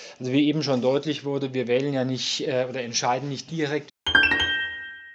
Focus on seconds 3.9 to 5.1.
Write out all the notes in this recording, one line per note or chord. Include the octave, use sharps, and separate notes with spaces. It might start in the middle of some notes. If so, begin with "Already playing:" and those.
G7
G6
E7
A#6
G7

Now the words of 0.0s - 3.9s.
Also wie eben schon deutlich wurde, wir wählen ja nicht äh, oder entscheiden nicht direkt